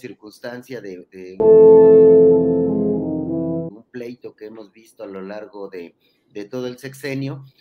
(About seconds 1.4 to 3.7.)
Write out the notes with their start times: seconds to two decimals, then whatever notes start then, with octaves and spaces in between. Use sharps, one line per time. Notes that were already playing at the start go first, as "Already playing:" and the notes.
Already playing: F2 C3 E3 A3 A4
2.34 A3 A4
2.64 G#3 G#4
2.95 D#3 D#4
3.25 E3 E4